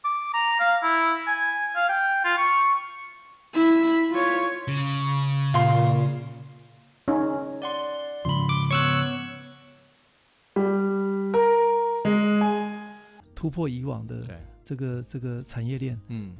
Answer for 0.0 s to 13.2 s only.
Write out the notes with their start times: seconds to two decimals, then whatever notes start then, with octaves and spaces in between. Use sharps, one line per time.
0.05 D6
0.34 A#5
0.60 F5
0.83 E4
1.27 G#5
1.76 F5
1.89 G5
2.24 F4
2.38 C#6
3.55 E4 B5
4.11 F4 C#5
4.68 C#3
5.54 A#2 F4 C6
7.08 C#4 D#4
7.62 D5 F#5 C6
8.25 G#2 C#3 F3 B5 C6
8.49 D6
8.71 B3 C#5 C#6 E6 F#6
10.56 G3
11.34 A#4
12.05 G#3
12.41 G#5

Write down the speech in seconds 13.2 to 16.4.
突破以往的对。这个这个产业链，嗯。